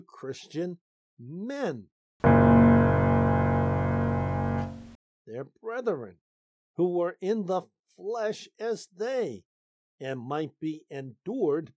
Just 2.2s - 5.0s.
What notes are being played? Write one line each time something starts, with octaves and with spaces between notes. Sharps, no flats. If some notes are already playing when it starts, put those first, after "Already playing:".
F#1 A#2